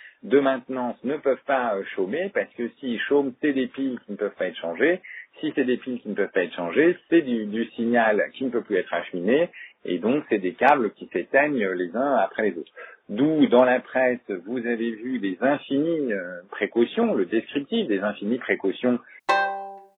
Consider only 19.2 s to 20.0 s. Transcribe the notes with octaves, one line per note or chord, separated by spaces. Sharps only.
G3 C5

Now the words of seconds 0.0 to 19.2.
de maintenance ne peuvent pas chômer parce que s'ils chôment, c'est des piles qui ne peuvent pas être changées si c'est des piles qui ne peuvent pas être changées, c'est du, signal qui ne peut plus être acheminé, et donc c'est des câbles qui s'éteignent les uns après les autres. D'où, dans la presse, vous avez vu des infinies euh, précautions, le descriptif des infinies précautions